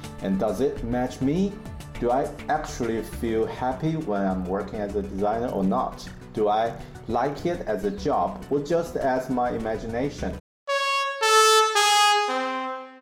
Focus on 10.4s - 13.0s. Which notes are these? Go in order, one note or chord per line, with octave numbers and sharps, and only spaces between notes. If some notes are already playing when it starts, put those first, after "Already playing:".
C#5
A4
G#4
C4